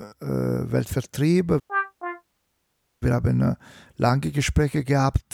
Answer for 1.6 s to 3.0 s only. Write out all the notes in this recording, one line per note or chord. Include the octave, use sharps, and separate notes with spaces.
G4
F4